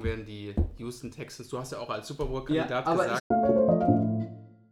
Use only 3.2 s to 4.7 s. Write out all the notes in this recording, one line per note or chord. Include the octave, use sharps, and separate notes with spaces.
A3 F5
C#5
A3
C5
F3 D#5
F5
A2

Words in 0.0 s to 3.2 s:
werden die Houston Texans. Du hast ja auch als Super Bowl-Kandidat aber gesagt.